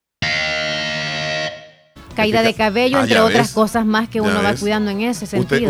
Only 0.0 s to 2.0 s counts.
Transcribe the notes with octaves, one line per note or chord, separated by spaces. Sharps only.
D#5 F5